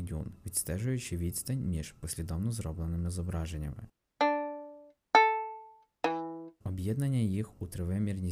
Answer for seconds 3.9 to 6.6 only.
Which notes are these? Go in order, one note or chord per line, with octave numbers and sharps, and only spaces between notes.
D4
A4
E3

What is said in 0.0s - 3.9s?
дюн, відстежуючи відстань між послідовно зробленими зображеннями.